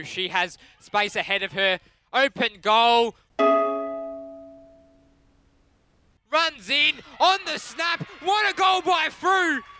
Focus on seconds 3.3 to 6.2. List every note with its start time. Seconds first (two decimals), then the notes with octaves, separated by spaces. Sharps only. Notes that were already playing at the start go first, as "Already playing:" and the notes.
3.39 C#4 G#4 E5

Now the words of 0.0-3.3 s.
She has space ahead of her. Open goal.